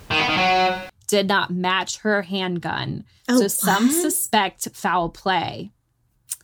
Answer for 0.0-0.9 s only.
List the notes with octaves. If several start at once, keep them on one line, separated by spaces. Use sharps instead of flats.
D#3
B3
D#3
F#3